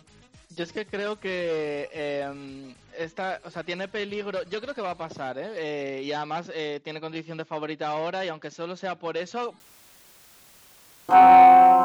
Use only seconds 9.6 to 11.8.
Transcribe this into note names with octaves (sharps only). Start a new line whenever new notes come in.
F3 F#3 C4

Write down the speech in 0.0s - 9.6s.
Yo es que creo que eh, esta, o sea, tiene peligro. Yo creo que va a pasar, ¿eh? Eh, y además eh, tiene condición de favorita ahora y aunque solo sea por eso,